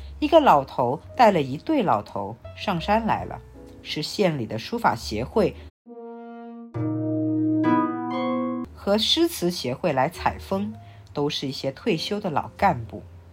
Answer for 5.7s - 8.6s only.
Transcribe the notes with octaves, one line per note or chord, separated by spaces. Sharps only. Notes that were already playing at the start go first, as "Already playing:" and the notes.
A#3
A#2 D#4
B3 E4
C5 C6 C#6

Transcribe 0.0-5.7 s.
一个老头带了一对老头上山来了，是县里的书法协会。